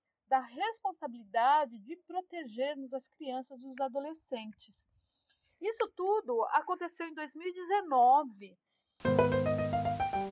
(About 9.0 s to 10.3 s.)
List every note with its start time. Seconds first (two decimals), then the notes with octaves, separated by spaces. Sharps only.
9.05 G#2 D#3 B3 C5
9.19 B4
9.32 C5
9.46 D#5
9.58 D#5
9.73 F5
9.85 F5
10.00 G5
10.13 G3 G5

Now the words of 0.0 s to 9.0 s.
da responsabilidade de protegermos as crianças e os adolescentes. Isso tudo aconteceu em 2019